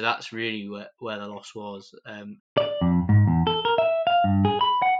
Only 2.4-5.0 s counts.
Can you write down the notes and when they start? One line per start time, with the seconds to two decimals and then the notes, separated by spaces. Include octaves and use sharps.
2.57 D5
2.81 F2
3.09 G#2
3.27 E2
3.47 A4
3.65 A#4
3.78 E5
4.07 F5
4.24 G2
4.45 G#4
4.61 B5
4.82 F#5